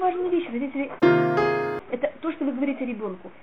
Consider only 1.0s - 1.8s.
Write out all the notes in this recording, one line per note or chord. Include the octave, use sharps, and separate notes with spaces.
C3 D#3 A#3 F4
G#4